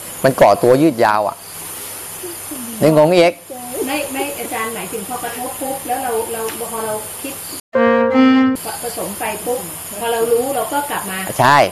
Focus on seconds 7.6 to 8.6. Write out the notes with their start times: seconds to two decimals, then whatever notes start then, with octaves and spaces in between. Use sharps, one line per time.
7.75 A#3 C5
8.12 C4